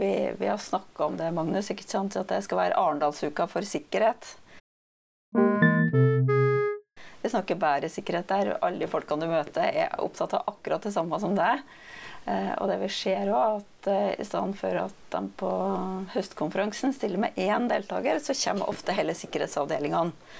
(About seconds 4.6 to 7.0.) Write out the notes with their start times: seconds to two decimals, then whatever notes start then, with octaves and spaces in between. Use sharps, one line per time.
5.35 G#3 A#3 G4
5.62 E3 A#3 A6
5.93 C3 A4
6.28 G#4